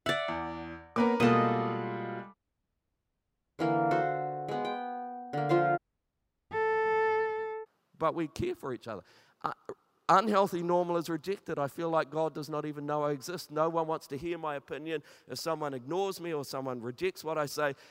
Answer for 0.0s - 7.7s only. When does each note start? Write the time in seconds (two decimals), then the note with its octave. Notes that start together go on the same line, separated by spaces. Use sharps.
0.06 D5 E5 F#5
0.28 E2
0.96 A#3 B3 C#4 A#4 B4 D6
1.20 B2 G3 G#3 A#3 F4 A4 D#5 F5
3.59 D3 E3 A#3
3.91 F#4 A4 C5
4.48 G#3 B3
4.65 G5
5.33 D3 A#3
5.49 F3 F4 C5 F5
6.53 A4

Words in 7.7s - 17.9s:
but we care for each other. Uh, Unhealthy normal is rejected. I feel like God does not even know I exist. No one wants to hear my opinion. If someone ignores me or someone rejects what I say,